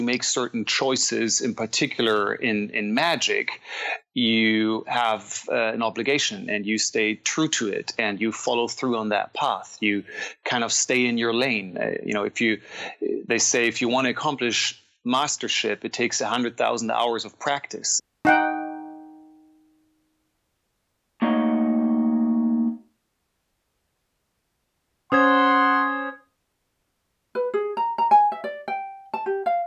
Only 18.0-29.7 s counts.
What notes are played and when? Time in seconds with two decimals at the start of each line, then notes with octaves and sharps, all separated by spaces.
18.25 D#4 F#5 G5
21.22 A3 A#3 D#4 F#4 C#5 D#5
25.12 C#4 C5 F#5 C6 D#6 G#6
27.35 B4
27.54 G#4
27.77 A#5
27.98 A#5
28.11 G#5
28.32 E5
28.44 D5
28.68 G5
29.14 A5
29.26 G4
29.46 F5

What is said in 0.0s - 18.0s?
you make certain choices, in particular in, in magic, you have uh, an obligation and you stay true to it and you follow through on that path. You kind of stay in your lane. Uh, you know, if you, they say, if you want to accomplish mastership it takes 100000 hours of practice.